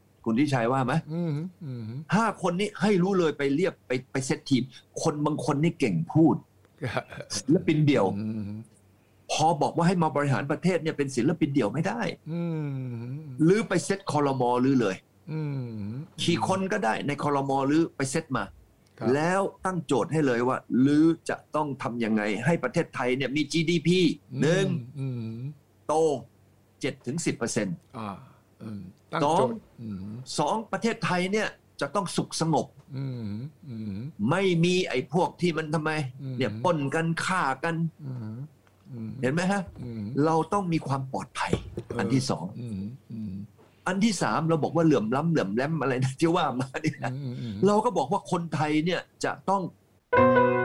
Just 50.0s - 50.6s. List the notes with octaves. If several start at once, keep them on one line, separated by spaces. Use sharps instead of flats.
B4
B2 C5
B4